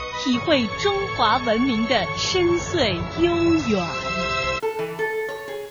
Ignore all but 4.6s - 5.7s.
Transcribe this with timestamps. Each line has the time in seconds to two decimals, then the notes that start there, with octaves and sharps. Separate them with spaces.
4.62 A4
4.79 E3
4.99 A4
5.29 C#5
5.48 G#4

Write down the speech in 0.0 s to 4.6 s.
体会中华文明的深邃悠远，